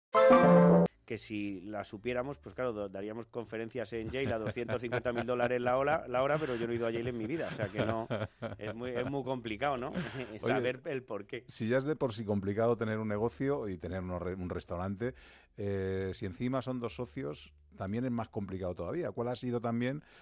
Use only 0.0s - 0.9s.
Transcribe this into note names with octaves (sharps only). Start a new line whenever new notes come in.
A3 C5 C6 E6 A6
F3 B3 F4 D6
D3 F3
D3
E2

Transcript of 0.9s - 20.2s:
que si la supiéramos, pues claro, daríamos conferencias en Yale a 250 mil dólares la hora, la hora, pero yo no he ido a Yale en mi vida, o sea que no es muy es muy complicado, ¿no? Saber el por qué. Si ya es de por sí complicado tener un negocio y tener un, restaurante. Eh, si encima son dos socios, también es más complicado todavía. ¿Cuál ha sido también